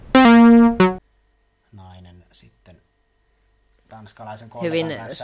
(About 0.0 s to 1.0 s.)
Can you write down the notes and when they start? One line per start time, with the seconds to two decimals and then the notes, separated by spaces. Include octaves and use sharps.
0.15 C4
0.25 A#3
0.80 F#3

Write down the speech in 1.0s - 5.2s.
nainen sitten tanskalaisen Hyvin kanssa.